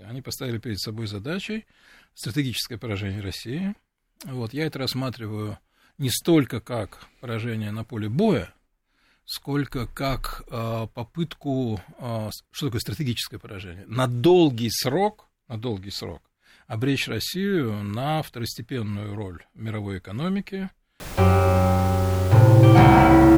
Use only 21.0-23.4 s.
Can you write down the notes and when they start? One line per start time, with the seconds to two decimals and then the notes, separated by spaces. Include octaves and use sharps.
21.17 F#2 G4
22.31 A2 C3
22.63 G4
22.75 C#2 G#3 A#3 F#5
22.93 A#3 E4